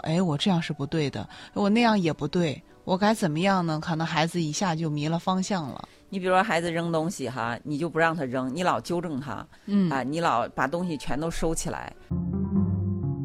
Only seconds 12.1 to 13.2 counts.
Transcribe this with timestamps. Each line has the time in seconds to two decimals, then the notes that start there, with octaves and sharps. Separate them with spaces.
12.11 F2 C#3 F3
12.33 G3
12.44 G3
12.55 G2 F3
13.03 C#3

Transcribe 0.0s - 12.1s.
哎，我这样是不对的，我那样也不对，我该怎么样呢？可能孩子一下就迷了方向了。你比如说孩子扔东西哈，你就不让他扔，你老纠正他，嗯啊，你老把东西全都收起来，